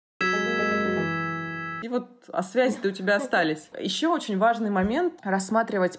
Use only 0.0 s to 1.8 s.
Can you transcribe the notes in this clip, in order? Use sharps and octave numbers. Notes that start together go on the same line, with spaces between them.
F#3 E6 G#6 B6 E7
G#3
A#3
G#3
G#3
F#3
E3